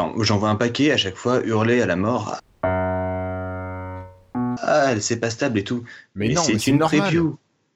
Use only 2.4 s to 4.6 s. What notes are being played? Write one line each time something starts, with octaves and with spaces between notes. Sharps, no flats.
F#2
B2